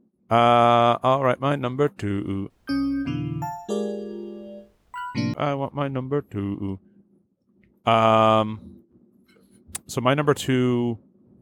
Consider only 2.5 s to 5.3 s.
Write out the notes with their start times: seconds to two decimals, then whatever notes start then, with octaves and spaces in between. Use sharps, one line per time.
2.67 C2 C#4 D#6 G6
3.05 F2 B2 D3 E3
3.42 F5 A5
3.69 G#3 F4 G4 G#4 A#4 D5
4.94 B5 F6 F#6
5.15 A2 C3 F3 A#3 D4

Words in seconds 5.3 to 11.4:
I want my number two. Um, so my number two